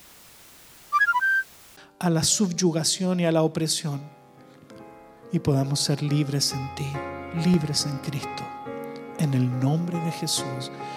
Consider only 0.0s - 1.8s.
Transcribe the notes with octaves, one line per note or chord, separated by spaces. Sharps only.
D6
G#6
F6
B5
G6